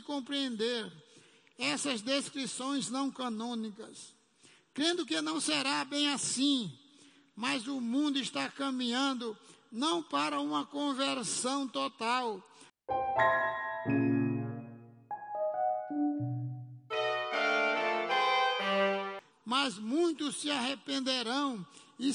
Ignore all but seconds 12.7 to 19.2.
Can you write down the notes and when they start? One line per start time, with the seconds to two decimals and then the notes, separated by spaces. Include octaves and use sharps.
12.89 C5 G5
13.16 E5 A5 B5 C6 G#6 A#6
13.85 A#2 C#3 D#7
15.11 G#5
15.35 D#5
15.54 F#5
15.90 D4
16.20 B2
16.91 F#4 A4 B4 D#5
17.31 A3 A#3 D4 D#5 F5 G5
17.75 F3 A3 A#3 C4 A4
18.09 G#4 B4 C5 G5
18.59 G3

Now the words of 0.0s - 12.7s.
compreender essas descrições não canônicas, crendo que não será bem assim, mas o mundo está caminhando não para uma conversão total,